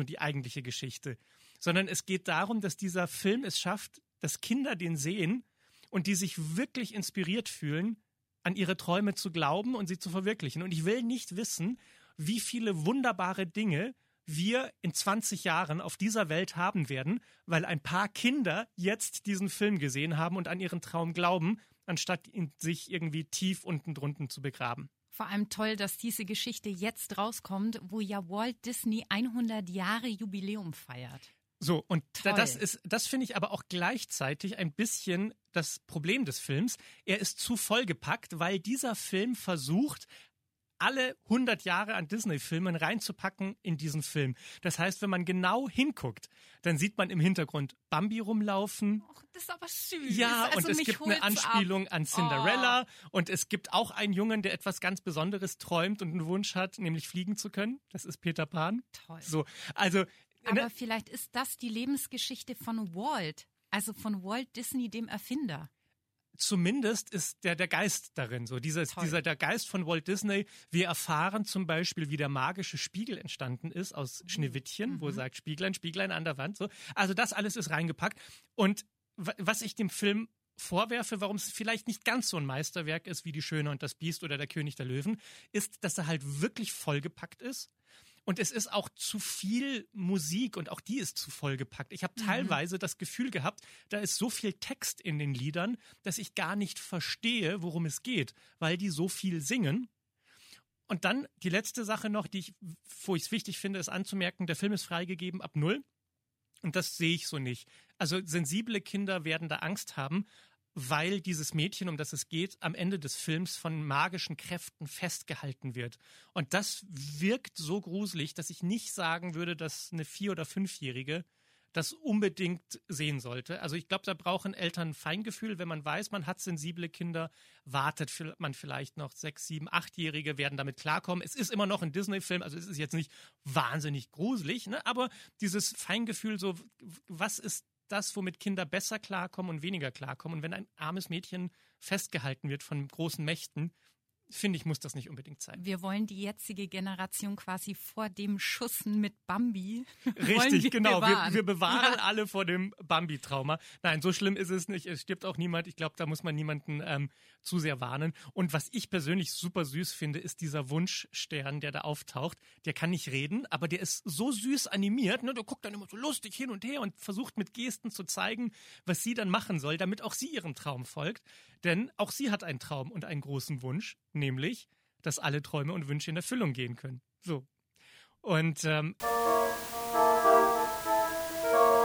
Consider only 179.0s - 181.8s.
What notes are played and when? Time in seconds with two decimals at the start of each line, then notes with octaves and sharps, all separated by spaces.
179.02 A#3 D5
179.25 E4 C#5
179.48 A#3
179.70 A#3
179.93 E4 A4
180.16 A#3
180.24 G4
180.39 E4
180.54 A4
180.62 E4
180.85 E4 A4
181.08 E4
181.30 E4
181.43 A#4
181.53 A#3 C#5